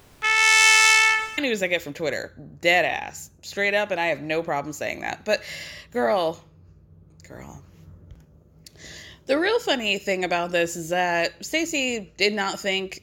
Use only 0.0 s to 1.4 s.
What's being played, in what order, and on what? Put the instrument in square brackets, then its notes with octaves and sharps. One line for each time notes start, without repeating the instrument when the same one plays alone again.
[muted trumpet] A4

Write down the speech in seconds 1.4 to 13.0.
news I get from Twitter, dead ass, straight up, and I have no problem saying that. But girl, girl, the real funny thing about this is that Stacey did not think,